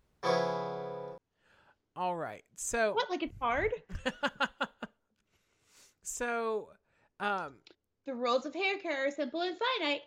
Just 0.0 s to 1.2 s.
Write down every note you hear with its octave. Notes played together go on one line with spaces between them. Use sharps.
C#3 F3 B3 E4 G#4 C#5